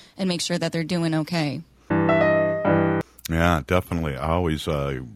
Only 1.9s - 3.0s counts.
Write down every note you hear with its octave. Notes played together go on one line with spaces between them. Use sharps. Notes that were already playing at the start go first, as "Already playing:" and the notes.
Already playing: G2 E3
E5
D#5
G2 E3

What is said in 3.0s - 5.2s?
Yeah, definitely. Always uh,